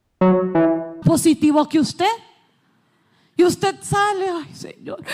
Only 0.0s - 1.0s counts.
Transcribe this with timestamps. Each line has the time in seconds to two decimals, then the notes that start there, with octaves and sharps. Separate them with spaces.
0.21 F#3
0.55 E3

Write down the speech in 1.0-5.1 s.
positivo que usted. Usted sale, ay Señor,